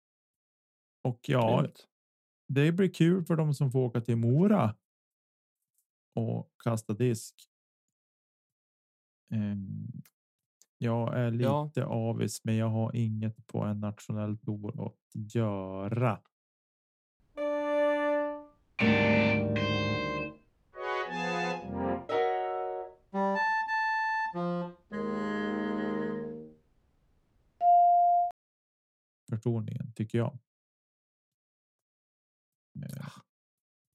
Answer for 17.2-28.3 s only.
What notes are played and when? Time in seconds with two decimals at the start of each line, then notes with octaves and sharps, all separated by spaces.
17.38 D4 D5
18.80 D2 G#2 C3 D#3 G3 D4
19.57 C5
20.75 F#4 G#4 B4 C#5 D#5
21.07 F3 B3 G#4 G#5 A5
21.61 F2 C3 F3 G3 A#3
22.09 F#4 A#4 C#5 D#5 E5
23.14 G3
23.35 A5
23.68 A5
24.34 F3
24.92 D#2 G#3
27.61 F5